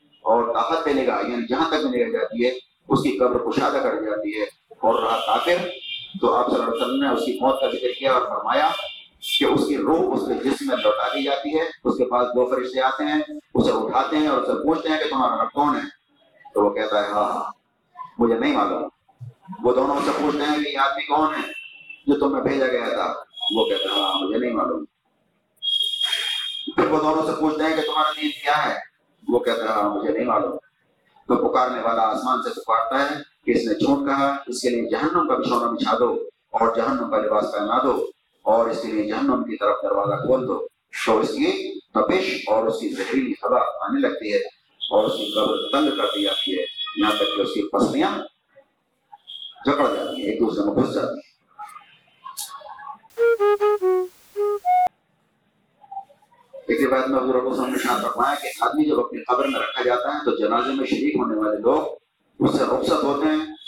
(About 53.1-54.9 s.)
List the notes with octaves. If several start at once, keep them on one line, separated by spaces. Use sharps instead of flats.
A#4
G#4
G#4
F#4
G#4
F#5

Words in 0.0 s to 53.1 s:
اور طاقت دینے کا یعنی جہاں تک لے جاتی ہے اس کی قبر کشادہ کر جاتی ہے اور رہا کافر تو آپ صلی اللہ علیہ وسلم نے اس کی موت کا ذکر کیا اور فرمایا کہ اس کی روح اس کے جسم میں لوٹا دی جاتی ہے، اس کے پاس دو فرشتے آتے ہیں، اسے اٹھاتے ہیں اور اسے پوچھتے ہیں کہ تمہارا رب کون ہے؟ تو وہ کہتا ہے ہاں ہاں مجھے نہیں معلوم۔ وہ دونوں سے پوچھتے ہیں کہ یہ آدمی کون ہے؟ جو تمہیں بھیجا گیا تھا۔ وہ کہتا ہے ہاں مجھے نہیں معلوم۔ پھر وہ دونوں سے پوچھتے ہیں کہ تمہارا دین کیا ہے؟ وہ کہتا ہے ہاں مجھے نہیں معلوم۔ تو پکارنے والا آسمان سے پکارتا ہے، کہ اس نے جھوٹ کہا، اس کے لیے جہنم کا بچھونا بچھا دو اور جہنم کا لباس پہنا دو اور اس کے لیے جہنم کی طرف دروازہ کھول دو۔ تو اس کی تپش اور اس کی زہریلی ہوا آنے لگتی ہے اور اس کی قبر تنگ کر دی جاتی ہے۔ یہاں تک کہ اس کی پسلیاں جکڑ جاتی ہیں، ایک دوسرے میں گھس جاتی ہیں۔